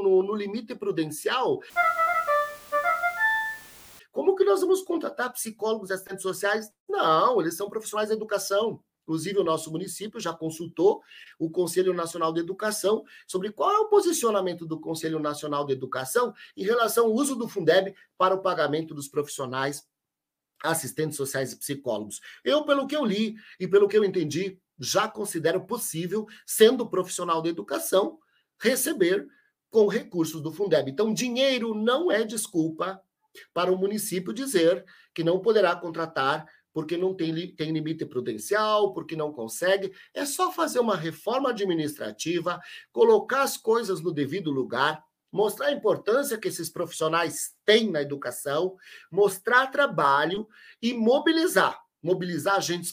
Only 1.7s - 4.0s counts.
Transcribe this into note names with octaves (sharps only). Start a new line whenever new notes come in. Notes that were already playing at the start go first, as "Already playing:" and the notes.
F5
E5
E5
F5
E5
D5
D5
F5
E5
F5
A5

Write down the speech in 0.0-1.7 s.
no, no limite prudencial,